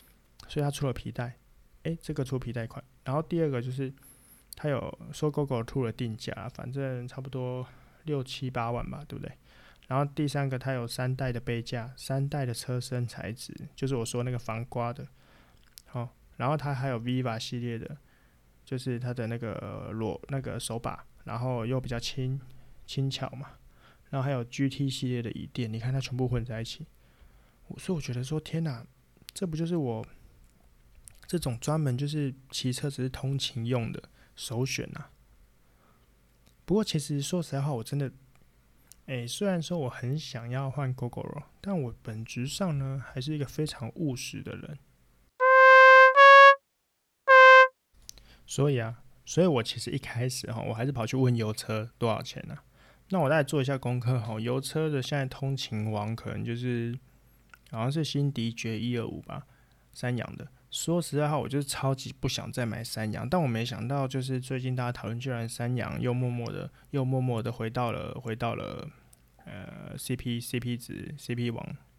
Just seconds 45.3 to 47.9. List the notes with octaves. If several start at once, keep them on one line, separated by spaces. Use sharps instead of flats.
C5
C#5
C5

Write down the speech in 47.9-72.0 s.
所以啊。所以我其实一开始哈，我还是跑去问油车多少钱呢、那我再做一下功课哈，油车的现在通勤王可能就是好像是新迪爵一二五吧，三阳的。说实在话，我就是超级不想再买三阳，但我没想到就是最近大家讨论，居然三阳又默默的又默默的回到了回到了 呃 CP CP 值 CP 王